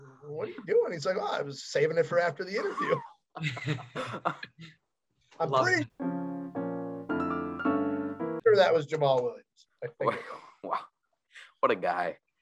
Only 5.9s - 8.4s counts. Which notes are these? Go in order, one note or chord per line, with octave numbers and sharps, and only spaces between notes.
C#3 F3 C#4
A#2 F3 C#4
F2 D3 A3 E4 F6
E6
D6 F6
F6
G2 D3 A3 C#4 C#6 E6
E3 A#3 E4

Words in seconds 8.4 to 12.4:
sure that was Jamaal Williams. I think. wow, what a guy.